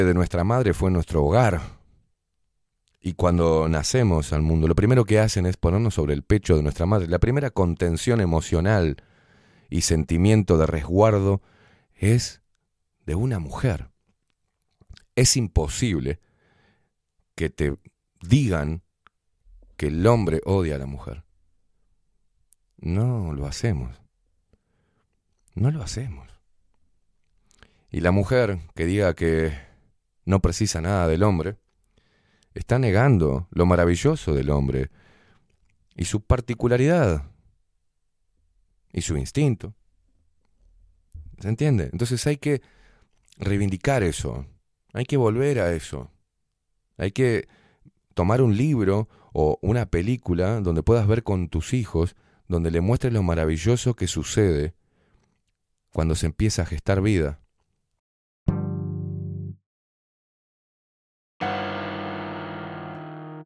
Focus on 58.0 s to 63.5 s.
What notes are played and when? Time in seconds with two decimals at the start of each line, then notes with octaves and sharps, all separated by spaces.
58.48 G2 D3 F3 G3
61.41 G1 D#3 E4 F4 F#5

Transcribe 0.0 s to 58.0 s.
de nuestra madre fue nuestro hogar. Y cuando nacemos al mundo, lo primero que hacen es ponernos sobre el pecho de nuestra madre. La primera contención emocional y sentimiento de resguardo es de una mujer. Es imposible que te digan que el hombre odia a la mujer. No lo hacemos. No lo hacemos. Y la mujer que diga que no precisa nada del hombre, está negando lo maravilloso del hombre y su particularidad y su instinto. ¿Se entiende? Entonces hay que reivindicar eso, hay que volver a eso, hay que tomar un libro o una película donde puedas ver con tus hijos, donde le muestres lo maravilloso que sucede cuando se empieza a gestar vida.